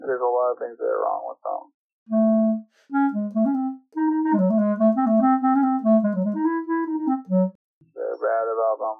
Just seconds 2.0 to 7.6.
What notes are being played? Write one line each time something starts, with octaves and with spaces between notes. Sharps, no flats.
A3
C#4
G#3
A3
C#4
C4
D#4
D#4
D#4
G#3
F#3
A3
G#3
A3
C4
A3
C4
C4
C#4
C4
A3
G#3
F#3
G#3
D#4
E4
E4
D#4
D#4
C4
F#3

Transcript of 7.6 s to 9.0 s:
They're bad about them.